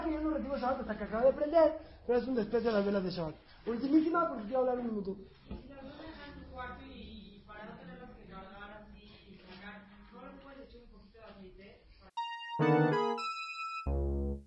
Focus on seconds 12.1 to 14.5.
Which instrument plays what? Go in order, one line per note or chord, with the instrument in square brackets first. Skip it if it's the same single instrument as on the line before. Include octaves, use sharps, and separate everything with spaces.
[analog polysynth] A#5
D3 D#3 A#3 B3 F#5 A5
A#3 G#4 B5
E6 D#7
C#2